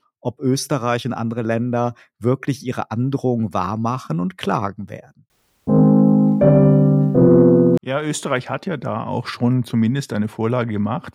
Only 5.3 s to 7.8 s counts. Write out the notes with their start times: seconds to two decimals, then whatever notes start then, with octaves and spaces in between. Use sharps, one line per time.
5.67 D#3 G#3 C4
6.41 D3 G3 C4 D5
7.15 C3 F3 B3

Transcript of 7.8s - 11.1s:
Ja, Österreich hat ja da auch schon zumindest eine Vorlage gemacht.